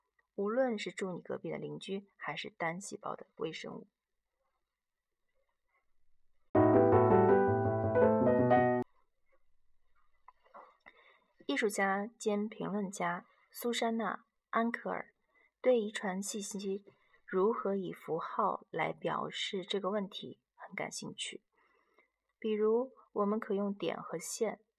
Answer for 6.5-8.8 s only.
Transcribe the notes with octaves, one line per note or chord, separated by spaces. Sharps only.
A2 D#4 F#4
B3 E4 G4
A2 F#4 A4
G3 F#4 A4
B3 G4 B4
A2
A2
A2
B4
A3 A4 C5
B2
B4 D#5
B2
D#5 F#5
B2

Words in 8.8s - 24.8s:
艺术家兼评论家苏珊娜·安克尔对遗传信息如何以符号来表示这个问题很感兴趣。比如，我们可用点和线